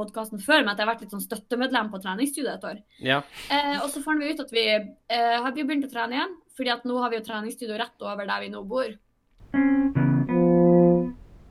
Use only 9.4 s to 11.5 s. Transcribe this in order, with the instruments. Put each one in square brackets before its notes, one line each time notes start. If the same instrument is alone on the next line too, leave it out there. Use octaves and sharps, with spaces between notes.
[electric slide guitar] C4 C#4
C#3 E3 B3
[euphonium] F3 [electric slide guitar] B3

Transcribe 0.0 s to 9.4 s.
podkasten før, men at jeg har vært litt sånn støttemedlem på treningsstudiet et år. Ja. Eh, og så fant vi ut at vi eh, har vi begynt å trene igjen, fordi at nå har vi jo treningsstudio rett over der vi nå bor.